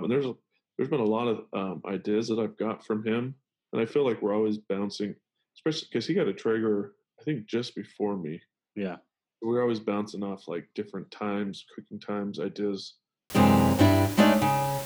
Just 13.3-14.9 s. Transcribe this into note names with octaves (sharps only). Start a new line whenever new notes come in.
F#2 C3 E3 G#3 D4
G2 G3 D4 E4
G#3 A3 D4 D#4 C#5 D5
C#3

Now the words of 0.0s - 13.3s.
And there's a, there's been a lot of um, ideas that I've got from him and I feel like we're always bouncing, especially because he got a Traeger, I think, just before me. Yeah. We're always bouncing off like different times, cooking times, ideas